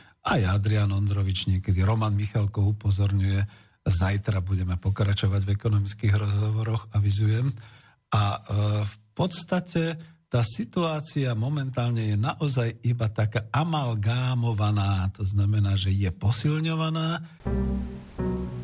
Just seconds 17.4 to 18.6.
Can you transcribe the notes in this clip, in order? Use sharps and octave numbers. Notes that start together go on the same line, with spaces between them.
C2 A#2 G3
C#2 B2 F#3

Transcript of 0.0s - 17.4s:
aj Adrian Ondrovič, niekedy Roman Michalko upozorňuje, zajtra budeme pokračovať v ekonomických rozhovoroch, avizujem. A e, v podstate tá situácia momentálne je naozaj iba taká amalgámovaná, to znamená, že je posilňovaná,